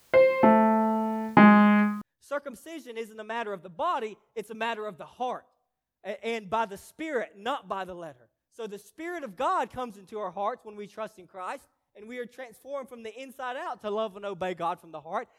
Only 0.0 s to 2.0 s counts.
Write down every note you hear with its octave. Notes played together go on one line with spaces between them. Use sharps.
C5
A3
G#3